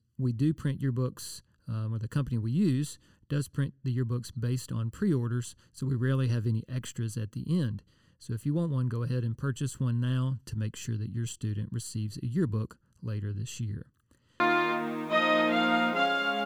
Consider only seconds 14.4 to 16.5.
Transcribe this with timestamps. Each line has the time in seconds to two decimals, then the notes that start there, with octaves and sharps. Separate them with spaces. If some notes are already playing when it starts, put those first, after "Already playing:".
Already playing: D#3 A#3 D#4 F4
15.10 F3 A#3 D#4 D#5
15.54 F5
15.96 G#3 C#4 F5